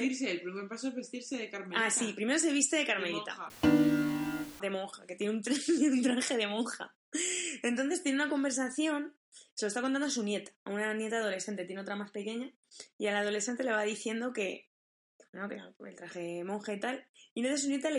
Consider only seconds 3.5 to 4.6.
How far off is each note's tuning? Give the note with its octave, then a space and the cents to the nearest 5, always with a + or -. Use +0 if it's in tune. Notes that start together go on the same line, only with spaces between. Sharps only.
D#3 +0 B3 -10 D4 +10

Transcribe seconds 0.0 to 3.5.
vestirse, el primer paso es vestirse de Carmelita. Ah, sí, primero se viste de Carmelita, monja.